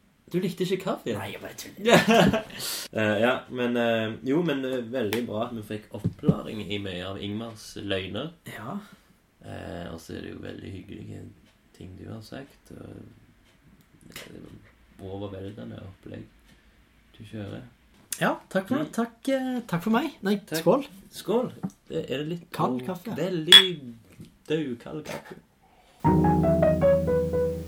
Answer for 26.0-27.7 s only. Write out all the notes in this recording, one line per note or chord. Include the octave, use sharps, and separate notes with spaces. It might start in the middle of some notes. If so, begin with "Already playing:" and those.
E2 D#3 F#3 A#5
G#5
E5
D#5
C#5
B4
B4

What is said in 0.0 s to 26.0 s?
Du likte ikke kaffe? Nei, jeg bare tuller. uh, ja, men uh, Jo, men uh, veldig bra at vi fikk oppklaring i mye av Ingmars løgner. Ja. Og så er det jo veldig hyggelige ting du har sagt. Og er overveldende opplegg du kjører. Ja, takk for, takk, eh, takk for meg. Nei, skål. Skål. Det, er det litt Kald kaffe. Veldig død kald kaffe.